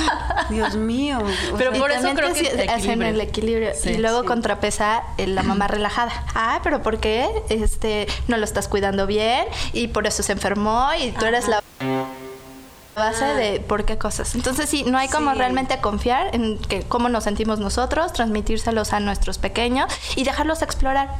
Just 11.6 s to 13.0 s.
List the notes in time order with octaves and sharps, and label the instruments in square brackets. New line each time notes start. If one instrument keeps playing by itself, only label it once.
[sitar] C3